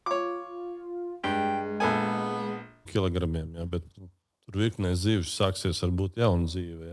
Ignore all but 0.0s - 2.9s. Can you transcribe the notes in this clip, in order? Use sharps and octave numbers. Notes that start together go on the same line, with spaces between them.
F4 C#5 D6
G2 G#3 G4
A#1 B3 A4 G#5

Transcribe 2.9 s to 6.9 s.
kilogramiem, jā, bet nu, tur virknē zīves sāksies varbūt jauna dzīve.